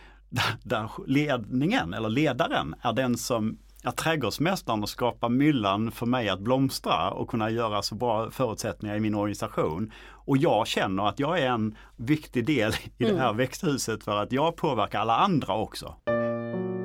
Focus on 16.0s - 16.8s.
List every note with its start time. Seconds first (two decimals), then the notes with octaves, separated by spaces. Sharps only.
16.07 A#2 D5
16.53 F#3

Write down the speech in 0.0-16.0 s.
där, där ledningen eller ledaren är den som är trädgårdsmästaren och skapar myllan för mig att blomstra och kunna göra så bra förutsättningar i min organisation. Och jag känner att jag är en viktig del i det här mm. växthuset för att jag påverkar alla andra också.